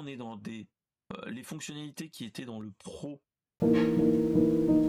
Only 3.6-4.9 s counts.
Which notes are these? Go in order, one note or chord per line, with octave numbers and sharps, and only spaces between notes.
E3 A#3 D#4
E3 A#3 D#4
E3 A#3 D#4
E3 A#3 D#4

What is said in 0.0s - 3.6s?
on est dans des euh, les fonctionnalités qui étaient dans le Pro